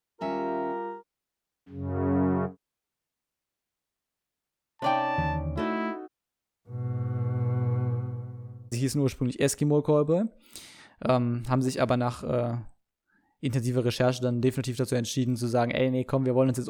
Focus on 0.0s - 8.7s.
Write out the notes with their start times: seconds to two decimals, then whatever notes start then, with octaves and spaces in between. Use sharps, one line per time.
0.21 D#2 G3 C#4 F4 G4 A#4 E5
1.69 F#2 C#3
4.82 C3 C#4 D#4 D5 G5 A5
5.18 D#2 D3 E3
5.57 A3 D#4 E4 F#4 A4
6.69 G#2 B2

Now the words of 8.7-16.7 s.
sie hießen ursprünglich Eskimo Callboy. Ähm, haben sich aber nach äh, intensiver Recherche dann definitiv dazu entschieden zu sagen, ey, nee, komm, wir wollen uns jetzt